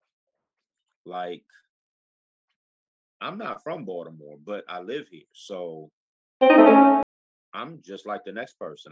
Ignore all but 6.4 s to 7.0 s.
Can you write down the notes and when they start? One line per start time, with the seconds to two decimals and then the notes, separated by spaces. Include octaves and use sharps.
6.42 C4
6.50 D#4
6.57 A3
6.65 C#4